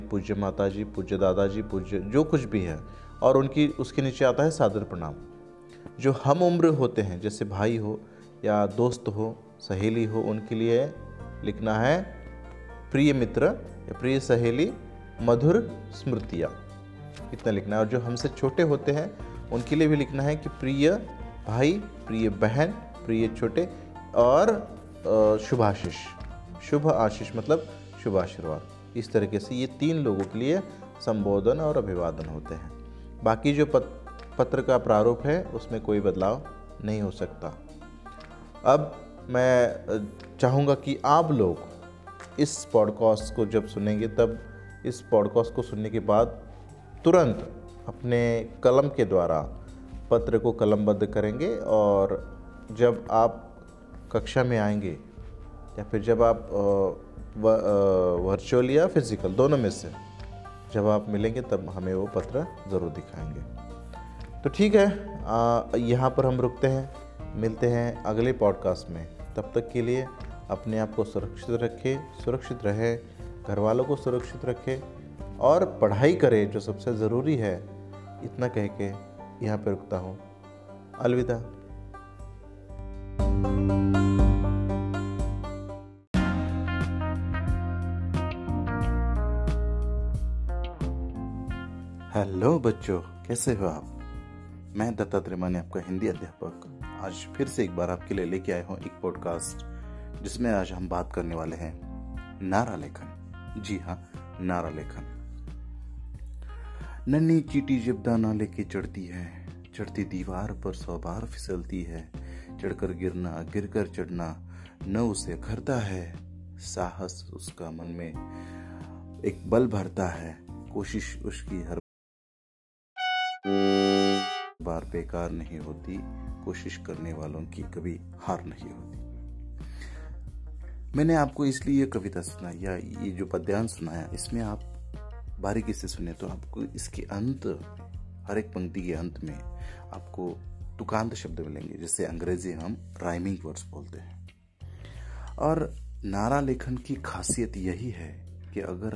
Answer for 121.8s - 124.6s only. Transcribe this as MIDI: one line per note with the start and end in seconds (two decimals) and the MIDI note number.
122.97 123.33 78
123.46 124.17 43
123.46 124.48 67
123.46 124.48 68
123.46 124.48 78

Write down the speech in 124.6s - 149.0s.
बार बेकार नहीं होती, कोशिश करने वालों की कभी हार नहीं होती। मैंने आपको इसलिए कविता सुनाई, या ये जो पद्यांश सुनाया, इसमें आप बारीकी से सुने तो आपको इसके अंत, हर एक पंक्ति के अंत में आपको तुकांत शब्द मिलेंगे जिससे अंग्रेज़ी हम राइमिंग वर्ड्स बोलते हैं। और नारा लेखन की खासियत यही है कि अगर